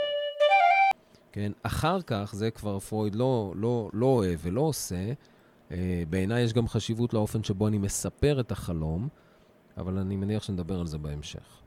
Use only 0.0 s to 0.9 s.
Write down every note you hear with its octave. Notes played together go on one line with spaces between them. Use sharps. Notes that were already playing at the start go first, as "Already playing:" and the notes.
Already playing: D5
D5
G5
F5
G5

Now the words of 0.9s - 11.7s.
כן? אחר כך, זה כבר פרויד לא, לא, לא אוהב ולא עושה, uh, בעיניי יש גם חשיבות לאופן שבו אני מספר את החלום, אבל אני מניח שנדבר על זה בהמשך.